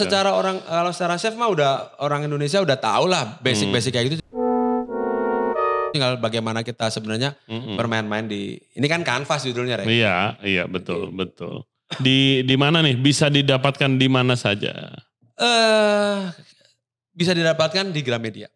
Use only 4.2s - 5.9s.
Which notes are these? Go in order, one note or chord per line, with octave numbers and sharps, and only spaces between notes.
B3 A4
A3 B3 C4 F#4 A#4
F#4 A4 A#4 D5 D#5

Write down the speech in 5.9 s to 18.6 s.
tinggal bagaimana kita sebenarnya Mm-mm. bermain-main di ini kan kanvas judulnya Rek. Iya, iya betul, betul. Di di mana nih? Bisa didapatkan di mana saja? Eh bisa didapatkan di Gramedia.